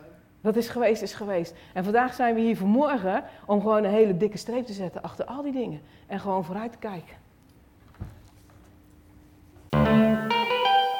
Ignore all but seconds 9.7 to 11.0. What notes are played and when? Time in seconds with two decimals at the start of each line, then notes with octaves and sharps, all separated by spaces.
9.73 D2
9.85 A3
10.30 A#4
10.50 B4
10.65 G5